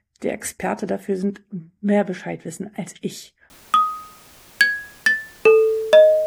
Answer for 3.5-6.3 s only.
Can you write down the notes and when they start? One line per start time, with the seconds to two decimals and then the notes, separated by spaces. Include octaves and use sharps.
3.74 D#6
4.61 G#6
5.06 A6
5.45 A4
5.93 D#5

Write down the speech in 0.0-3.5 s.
der Experte dafür sind, mehr Bescheid wissen als ich.